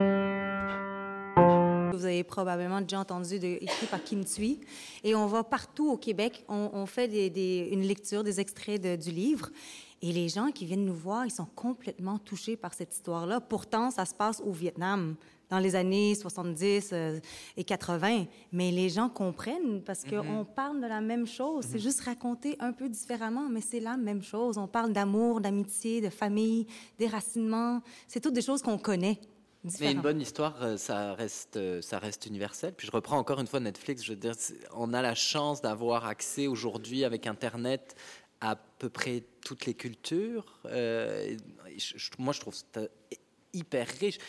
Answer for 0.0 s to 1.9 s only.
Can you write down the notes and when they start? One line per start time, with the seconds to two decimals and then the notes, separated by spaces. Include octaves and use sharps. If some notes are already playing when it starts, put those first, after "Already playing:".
Already playing: G3
1.37 F3